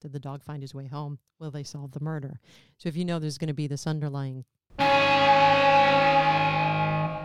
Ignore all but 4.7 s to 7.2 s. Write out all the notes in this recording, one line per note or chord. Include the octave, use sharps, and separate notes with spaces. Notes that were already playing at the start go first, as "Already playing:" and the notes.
D#3 C#4 G#4 G#5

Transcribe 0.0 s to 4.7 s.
Did the dog find his way home? Will they solve the murder? So if you know there's going to be this underlying,